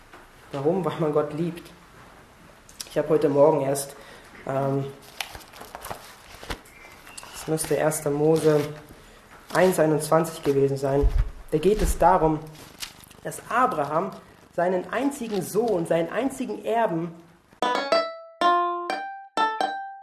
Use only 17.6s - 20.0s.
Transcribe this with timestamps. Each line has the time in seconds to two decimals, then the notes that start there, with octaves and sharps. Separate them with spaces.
17.62 B3
17.75 C#4
17.92 E5
18.41 F4
18.90 G5
19.37 A4
19.61 G5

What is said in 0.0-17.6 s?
Warum? Weil man Gott liebt. Ich habe heute Morgen erst, ähm, das müsste 1. Mose 1,21 gewesen sein. Da geht es darum, dass Abraham seinen einzigen Sohn, seinen einzigen Erben,